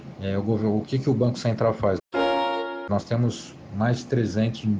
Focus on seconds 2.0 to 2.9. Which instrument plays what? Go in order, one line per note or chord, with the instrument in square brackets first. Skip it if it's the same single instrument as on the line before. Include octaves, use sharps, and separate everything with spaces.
[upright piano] C#4 F4 [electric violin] A#4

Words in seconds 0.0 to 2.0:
é, o, o que, que o Banco Central faz?